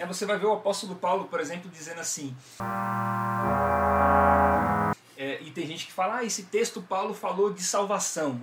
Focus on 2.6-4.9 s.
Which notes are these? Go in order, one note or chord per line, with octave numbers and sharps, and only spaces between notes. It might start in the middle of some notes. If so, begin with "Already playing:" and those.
Already playing: A#2 G3
E2 C#3 G3
C#4
G#2 E3 G#3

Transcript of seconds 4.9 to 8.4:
e tem gente que fala, ah, esse texto Paulo falou de salvação.